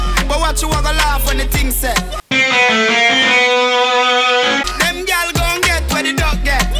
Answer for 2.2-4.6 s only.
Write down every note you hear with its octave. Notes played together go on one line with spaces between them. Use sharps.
C4
B3
A3
A#3
C4
A#3
B3
C#4